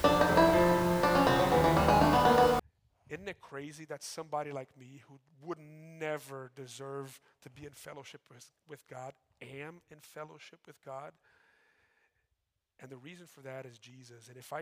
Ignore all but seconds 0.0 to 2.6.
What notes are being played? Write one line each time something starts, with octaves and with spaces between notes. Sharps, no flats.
F1 D4
D#4
F1
E4
F3
F3
F3 D4
C#4
C#3 C4
F#3
D#2 E3
E3
D#2 G3
G#3
A3 D4
B3
A#3 B3
B3